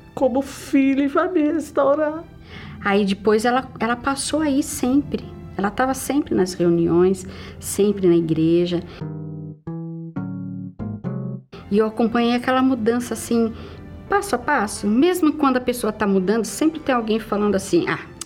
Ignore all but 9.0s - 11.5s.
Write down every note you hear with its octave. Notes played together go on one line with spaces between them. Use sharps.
G2 D#3
E3
A2 D3 F#3 C#4
A1 G#2 G#3 A#3
C3 F3 F#3 G#3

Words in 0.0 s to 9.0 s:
como filho e vai me restaurar. Aí depois ela, ela passou aí sempre. Ela estava sempre nas reuniões, sempre na igreja,